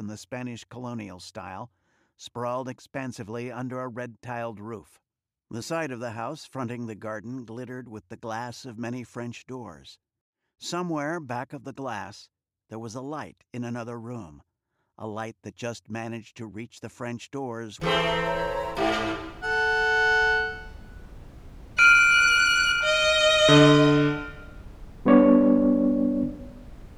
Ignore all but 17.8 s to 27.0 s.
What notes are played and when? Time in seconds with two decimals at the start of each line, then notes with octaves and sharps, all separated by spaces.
17.81 E3 A3 C4 G#4 D#6
18.06 A#5
18.26 C#5 A#5
18.77 G#2 G4 E5
19.43 A4 F#5
21.79 F6 F#6 D7 D#7
22.84 D#5
23.48 D3
25.05 G3 B3 D4 C#5 D5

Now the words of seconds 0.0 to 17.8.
in the Spanish colonial style sprawled expansively under a red tiled roof. The side of the house fronting the garden glittered with the glass of many French doors. Somewhere back of the glass, there was a light in another room, a light that just managed to reach the French doors